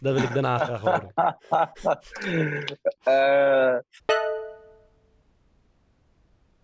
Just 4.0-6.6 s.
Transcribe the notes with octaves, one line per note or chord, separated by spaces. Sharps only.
A4 D#5 E5 F#6